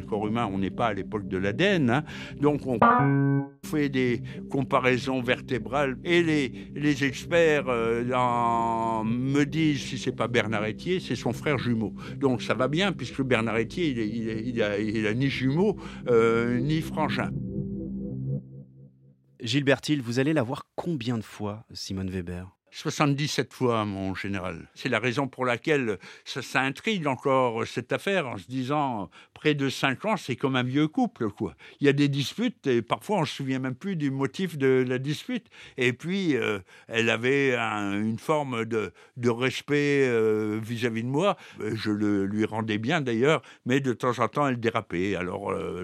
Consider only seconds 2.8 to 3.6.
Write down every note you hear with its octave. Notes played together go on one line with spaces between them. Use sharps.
A#3
B3
C#3